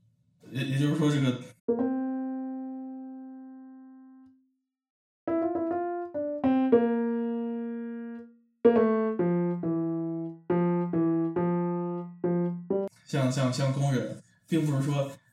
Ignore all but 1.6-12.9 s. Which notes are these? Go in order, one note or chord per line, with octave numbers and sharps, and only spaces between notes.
A#3
C4
E4
F4
E4
F4
D4
C4
A#3
A#3
A3
F3
E3
F3
E3
F3
F3
G3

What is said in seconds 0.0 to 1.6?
也也就是说，这个